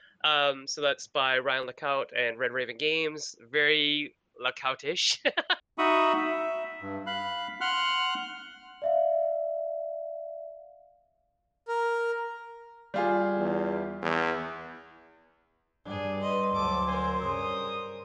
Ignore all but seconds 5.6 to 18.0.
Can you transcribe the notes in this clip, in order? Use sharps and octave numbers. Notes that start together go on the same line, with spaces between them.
D#4 F#4 E5 B5 C#6 D#6
E5
G2
F5 B5 F#6
F#5 C6 F6 F#6
D5 E5 F5
A#4
G3 F4 G#4
E2
E2
G2 G3 D4 G#4
B4 D#5 C6
D2 F#3 A4 D6
A#4 C5 G#5
G2 C#3 D#6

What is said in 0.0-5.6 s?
Um, so that's by Ryan Laukat and Red Raven Games. Very Laukatish